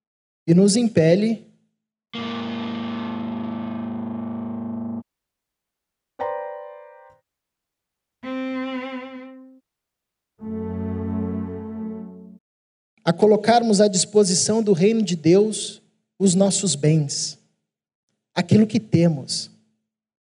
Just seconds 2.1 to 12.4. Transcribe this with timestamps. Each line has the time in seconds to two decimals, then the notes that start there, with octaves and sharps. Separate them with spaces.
2.15 G#2 A#3
6.19 B4 C5 D5 G5 A#5 C6
8.24 C4
10.42 F#2 A3